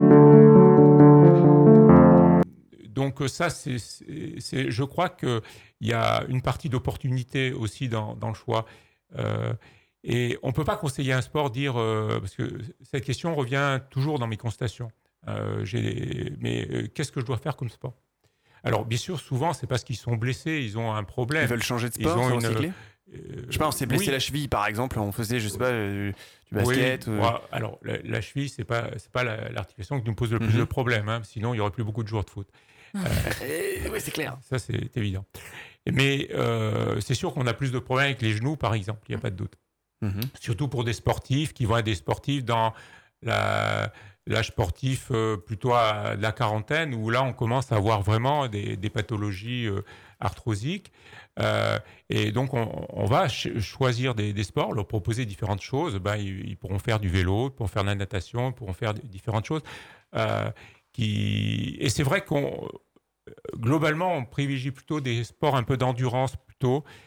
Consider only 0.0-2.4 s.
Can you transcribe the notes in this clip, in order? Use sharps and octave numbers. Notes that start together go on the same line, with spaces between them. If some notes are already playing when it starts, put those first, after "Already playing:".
Already playing: D3 F#3 A3
D3
A3
F#3
D3
D3
F3
D3
A3
F2
F3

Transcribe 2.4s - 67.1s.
donc ça, c'est, je crois que il y a une partie d'opportunité aussi dans, dans le choix. Euh, et on peut pas conseiller un sport, dire euh, parce que cette question revient toujours dans mes constatations. Euh, j'ai, mais euh, qu'est-ce que je dois faire comme sport? Alors bien sûr, souvent c'est parce qu'ils sont blessés, ils ont un problème. Ils veulent changer de Ils sport, ont c'est une- euh, Je sais pas, on s'est blessé oui. la cheville par exemple, on faisait, je sais pas, euh, du basket. Oui, euh, ouais, alors la, la cheville, c'est pas c'est pas la- l'articulation qui nous pose le plus Mhm. de problèmes. hein, sinon, il y aurait plus beaucoup de joueurs de foot. eh, ouais, c'est clair. Ça, c'est évident. Mais euh, c'est sûr qu'on a plus de problèmes avec les genoux, par exemple. Il n'y a pas de doute. Mhm. Surtout pour des sportifs qui vont être des sportifs dans l'âge sportif euh, plutôt à la quarantaine où là on commence à avoir vraiment des, pathologies euh, arthrosiques Euh, et donc on, va ch- choisir des, sports leur proposer différentes choses ben, ils, pourront faire du vélo ils pourront faire de la natation ils pourront faire différentes choses qui et c'est vrai qu'on globalement on privilégie plutôt des sports un peu d'endurance plutôt